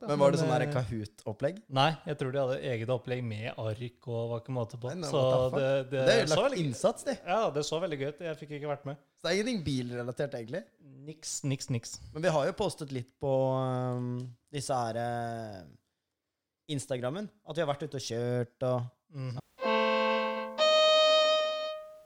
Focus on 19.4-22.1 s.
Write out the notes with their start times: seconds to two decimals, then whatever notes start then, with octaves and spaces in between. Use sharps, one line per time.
19.60 A3 C5
20.59 D#5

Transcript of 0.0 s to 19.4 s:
Men var det sånn der eh, Kahoot-opplegg? Nei, jeg tror de hadde eget opplegg med ark og var ikke måte på. Nei, Så the fuck? det, det, Det er så lagt veldig, innsats, de. ja, det så veldig gøy ut. Jeg fikk ikke vært med. Så det er ingenting bilrelatert, egentlig. Niks, niks, niks. Men vi har jo postet litt på um, disse her uh, Instagrammen. At vi har vært ute og kjørt, og Mhm.